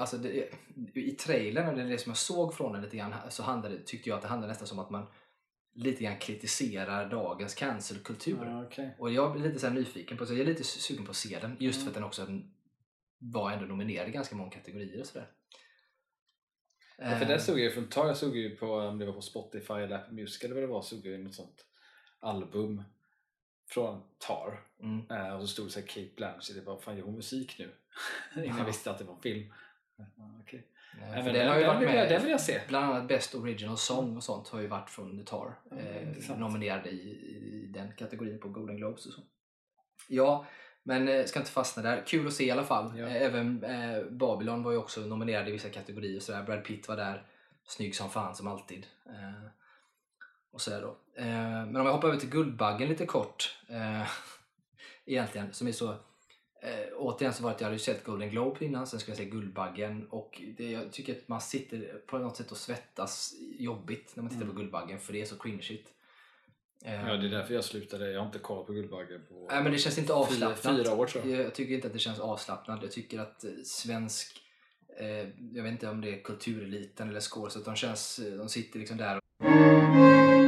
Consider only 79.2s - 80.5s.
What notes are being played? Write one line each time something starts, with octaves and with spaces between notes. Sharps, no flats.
D#3 D4 C#5
C#4 C5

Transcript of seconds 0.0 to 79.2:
alltså det, i trailern, eller det som jag såg från den lite grann, så handlade, tyckte jag att det handlade nästan som att man lite grann kritiserar dagens cancelkultur. Ja, okej. Och jag blir lite så här nyfiken på, så jag är lite sugen på att se den, just Mm. för att den också var ändå nominerad i ganska många kategorier och sådär. Ja, för där såg jag ju från tag, jag såg ju på, om det var på Spotify eller Apple Music eller vad det var, såg jag ju något sånt album från Tar. Mm. Eh, och så stod det så här Kate Blanchett, det var fan gör hon musik nu? Innan Ja. jag visste att det var en film. Ja, okej. Nej, för men den har ju den varit vill jag- med, den vill jag se. bland annat Best Original Song och sånt har ju varit från The Tar. Ja, Eh, nominerade i, i den kategorin på Golden Globes och så. Ja, men eh, ska inte fastna där. Kul att se i alla fall. Ja. Eh, Även eh, Babylon var ju också nominerad i vissa kategorier. sådär. Brad Pitt var där, snygg som fan som alltid. Eh, och sådär då. Eh, men om jag hoppar över till Guldbaggen lite kort. Eh, egentligen, som är så Eh, återigen så var det att jag hade sett Golden Globe innan, sen ska jag se Guldbaggen och det, jag tycker att man sitter på något sätt och svettas jobbigt när man tittar Mm. på Guldbaggen för det är så cringeigt. Eh, Ja, det är därför jag slutade. Jag har inte kollat på Guldbaggen på Nej men det känns inte avslappnat. fyra år tror jag. Jag tycker inte att det känns avslappnat. Jag tycker att eh, svensk eh, jag vet inte om det är kultureliten eller skådespelare, de känns, de sitter liksom där